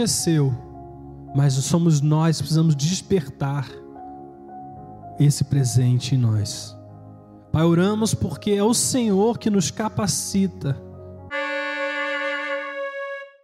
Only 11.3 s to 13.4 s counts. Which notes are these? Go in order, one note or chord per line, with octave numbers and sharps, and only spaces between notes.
D4 C#5